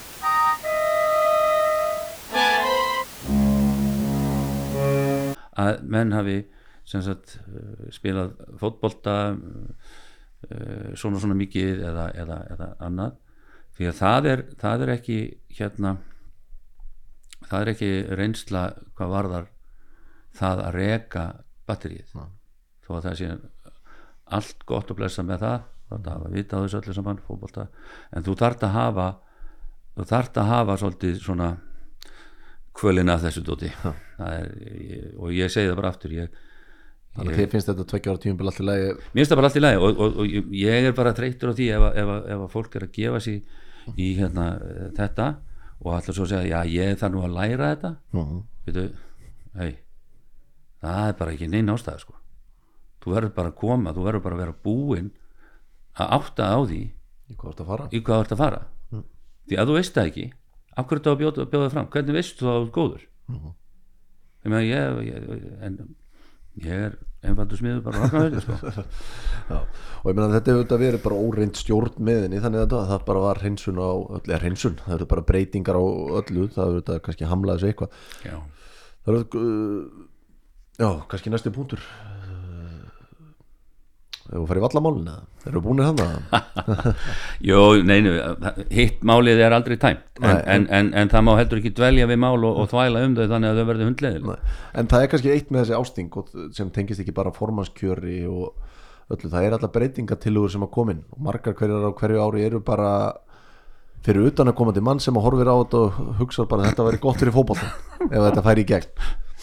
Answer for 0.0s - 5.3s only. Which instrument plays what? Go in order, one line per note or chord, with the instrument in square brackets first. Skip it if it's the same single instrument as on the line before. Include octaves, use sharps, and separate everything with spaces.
[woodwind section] G5 A#5 D#6
D#5 E5
[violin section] A3 B3 G#5 D6 F#6 A6
C5 B5 C6
[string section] C#2
C#2
C#3